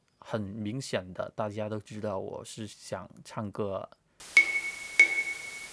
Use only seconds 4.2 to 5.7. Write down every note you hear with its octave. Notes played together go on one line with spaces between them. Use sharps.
C#7
C#7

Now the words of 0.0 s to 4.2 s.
很明显的，大家都知道我是想唱歌，